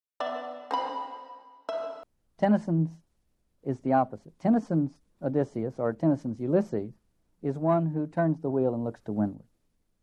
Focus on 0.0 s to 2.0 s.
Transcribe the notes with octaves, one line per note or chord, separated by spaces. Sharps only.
B3 D5 E5
C4 C5 B5
E5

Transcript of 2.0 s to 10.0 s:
Tennyson's is the opposite. Tennyson's Odysseus, or Tennyson's Ulysses, is one who turns the wheel and looks to windward.